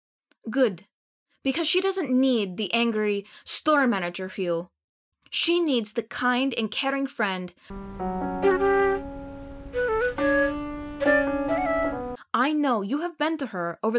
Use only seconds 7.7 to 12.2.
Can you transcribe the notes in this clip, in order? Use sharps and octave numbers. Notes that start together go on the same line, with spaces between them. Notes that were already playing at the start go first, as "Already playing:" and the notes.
Already playing: G3
F#3
C#4
C#4 G4
F#4
G4
B4
A4
B4
D4 C#5
C#5
C#4 D5
D4
C#4 E5
F#5
E5
C#4
B3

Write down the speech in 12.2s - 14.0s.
I know you have been to her over